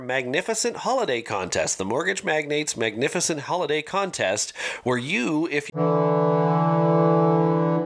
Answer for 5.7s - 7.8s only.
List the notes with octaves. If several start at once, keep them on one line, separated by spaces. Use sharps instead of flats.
D3 E3